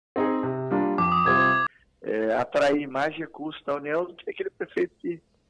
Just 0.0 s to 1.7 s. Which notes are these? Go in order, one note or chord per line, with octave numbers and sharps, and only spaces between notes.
C4 D#4 G#4
C3
G3 A#3 D4 F4
F2 D6
D#6
C3 G3 C4 F4 G#6
G#6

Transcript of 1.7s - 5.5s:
é, atrair mais recursos da União do que aquele prefeito que